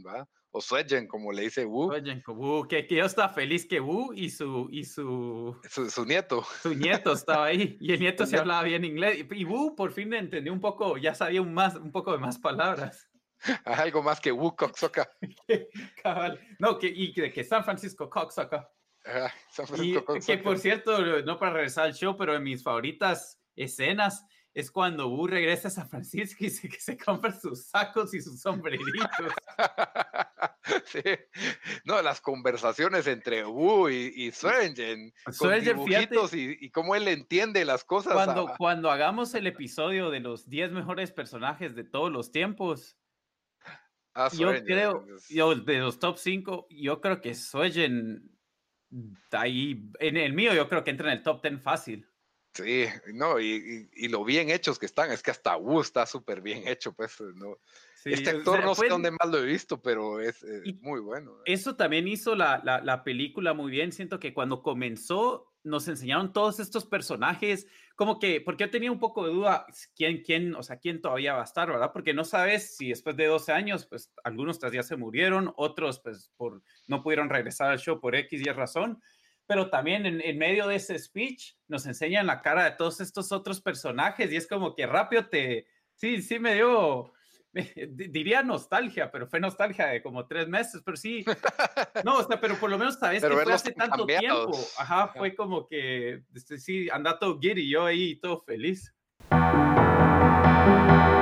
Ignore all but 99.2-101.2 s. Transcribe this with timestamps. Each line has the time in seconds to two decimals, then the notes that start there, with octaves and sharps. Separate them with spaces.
99.32 E2
99.53 D3
99.77 F1
99.99 E2
100.21 E2
100.44 E2
100.66 G3
100.89 E2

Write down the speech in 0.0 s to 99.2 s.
¿va? O Swearingen, como le dice Wu. Wu, que, que yo estaba feliz que Wu y su, y su, su, nieto. Su nieto estaba ahí, y el nieto se hablaba bien inglés, y Wu por fin entendió un poco, ya sabía un, más, un poco de más palabras. Algo más que Wu Coxoca. no, que, y que, que San Francisco Coxoca que por cierto, no para regresar al show, pero en mis favoritas escenas es cuando Wu regresa a San Francisco y se, que se compra sus sacos y sus sombreritos. sí. No, las conversaciones entre Wu y, y Swearingen, con dibujitos y, y, cómo él entiende las cosas. Cuando, cuando hagamos el episodio de los 10 mejores personajes de todos los tiempos, ah, yo creo, yo, de los top 5, yo creo que Swearingen ahí, en el mío yo creo que entra en el top 10 fácil. Sí, no, y, lo bien hechos que están, es que hasta Wu está súper bien hecho, pues, ¿no? este actor no sé dónde más lo he visto, pero es, muy bueno. Eso también hizo la, la, película muy bien, siento que cuando comenzó nos enseñaron todos estos personajes, como que, porque yo tenía un poco de duda, ¿quién, quién, o sea, quién todavía va a estar, ¿verdad? Porque no sabes si después de 12 años, pues algunos tras ya se murieron, otros pues por, no pudieron regresar al show por X y razón, pero también en, en medio de ese speech nos enseñan la cara de todos estos otros personajes y es como que rápido te, sí, sí me dio, diría nostalgia, pero fue nostalgia de como tres meses, pero sí, no, o sea, pero por lo menos sabes que fue hace tanto tiempo, ajá, fue como que, este, sí, anda todo y yo ahí todo feliz.